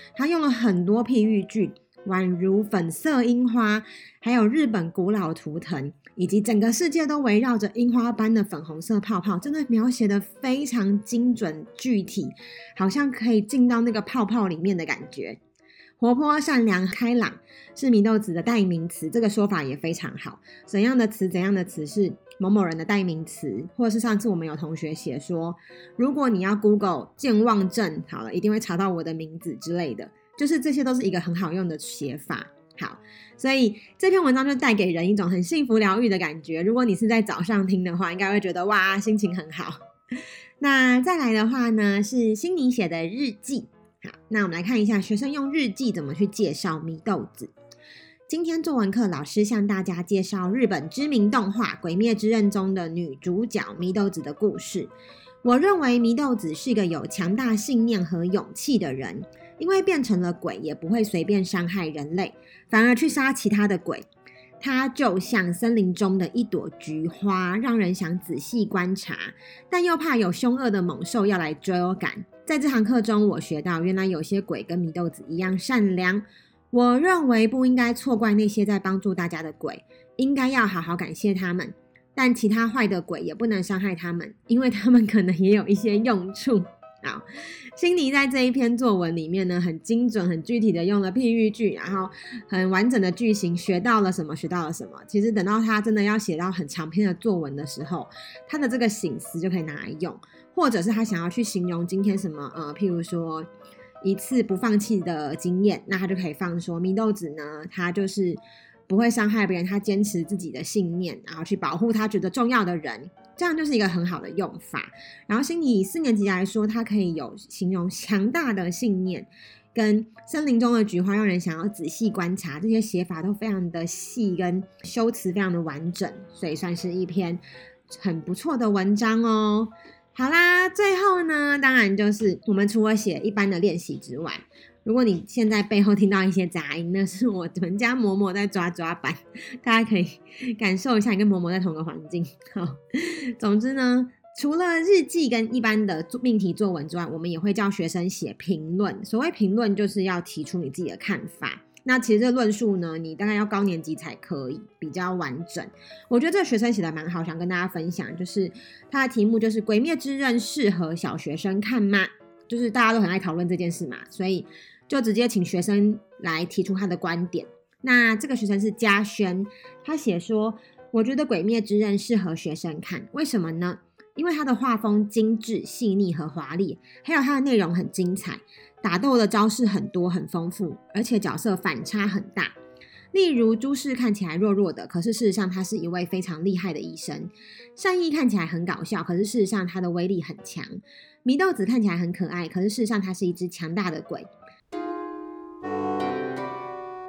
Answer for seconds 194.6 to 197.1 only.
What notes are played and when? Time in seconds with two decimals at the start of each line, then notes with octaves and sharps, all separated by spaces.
194.72 D#4 F4 G#4
195.63 G2 D3 F#4
196.00 C3 F#5 G5
196.36 F#4 D5 F#5 B5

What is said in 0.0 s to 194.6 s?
他用了很多譬喻句，宛如粉色樱花，还有日本古老图腾，以及整个世界都围绕着樱花般的粉红色泡泡，真的描写的非常精准具体，好像可以进到那个泡泡里面的感觉。活泼、善良、开朗是祢豆子的代名词，这个说法也非常好。怎样的词，怎样的词是某某人的代名词，或者是上次我们有同学写说，如果你要 Google 健忘症，好了，一定会查到我的名字之类的，就是这些都是一个很好用的写法。好，所以这篇文章就带给人一种很幸福疗愈的感觉。如果你是在早上听的话，应该会觉得哇，心情很好。那再来的话呢，是心妮写的日记。好，那我们来看一下学生用日记怎么去介绍祢豆子。今天作文课老师向大家介绍日本知名动画《鬼灭之刃》中的女主角祢豆子的故事。我认为祢豆子是一个有强大信念和勇气的人，因为变成了鬼也不会随便伤害人类，反而去杀其他的鬼。她就像森林中的一朵菊花，让人想仔细观察，但又怕有凶恶的猛兽要来追赶。在这堂课中，我学到原来有些鬼跟米豆子一样善良。我认为不应该错怪那些在帮助大家的鬼，应该要好好感谢他们。但其他坏的鬼也不能伤害他们，因为他们可能也有一些用处。好，心妮在这一篇作文里面呢，很精准、很具体的用了譬喻句，然后很完整的句型，学到了什么？学到了什么？其实等到他真的要写到很长篇的作文的时候，他的这个醒思就可以拿来用，或者是他想要去形容今天什么？呃，譬如说一次不放弃的经验，那他就可以放说祢豆子呢，他就是。不会伤害别人，他坚持自己的信念，然后去保护他觉得重要的人，这样就是一个很好的用法。然后，心理四年级来说，它可以有形容强大的信念，跟森林中的菊花让人想要仔细观察，这些写法都非常的细，跟修辞非常的完整，所以算是一篇很不错的文章哦。好啦，最后呢，当然就是我们除了写一般的练习之外。如果你现在背后听到一些杂音，那是我们家嬷嬷在抓抓板，大家可以感受一下，你跟嬷嬷在同个环境。好，总之呢， 除了日记跟一般的命题作文之外，我们也会叫学生写评论。所谓评论，就是要提出你自己的看法。那其实这论述呢，你大概要高年级才可以比较完整。我觉得这个学生写的蛮好，想跟大家分享，就是他的题目就是《鬼灭之刃》适合小学生看吗？就是大家都很爱讨论这件事嘛，所以。就直接请学生来提出他的观点。那这个学生是嘉轩，他写说：“我觉得《鬼灭之刃》适合学生看，为什么呢？因为他的画风精致、细腻和华丽，还有他的内容很精彩，打斗的招式很多很丰富，而且角色反差很大。例如朱氏看起来弱弱的，可是事实上他是一位非常厉害的医生；善逸看起来很搞笑，可是事实上他的威力很强；祢豆子看起来很可爱，可是事实上他是一只强大的鬼。”